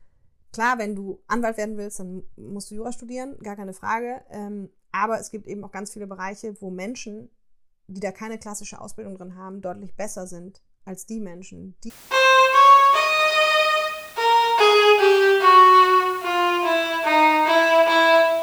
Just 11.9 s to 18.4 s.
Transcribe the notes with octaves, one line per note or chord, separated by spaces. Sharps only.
C5
C#5
D#5
A#4
G#4
G4
F#4
F4
E4
D#4
E4
E4